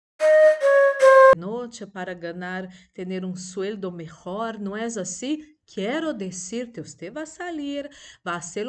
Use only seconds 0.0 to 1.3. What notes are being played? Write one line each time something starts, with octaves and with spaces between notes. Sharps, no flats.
D#5
C#5
C5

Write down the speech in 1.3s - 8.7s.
noite para ganhar, ter um sueldo melhor. Não é assim? Quero dizer-te, você vai sair, vai fazer